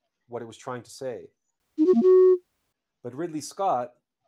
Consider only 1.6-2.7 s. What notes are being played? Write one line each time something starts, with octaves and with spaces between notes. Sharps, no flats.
D#4
F#4
A#3
F#4